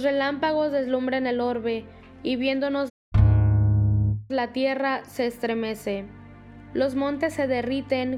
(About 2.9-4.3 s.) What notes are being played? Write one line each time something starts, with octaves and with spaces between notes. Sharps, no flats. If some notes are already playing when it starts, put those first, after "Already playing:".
D2 G#2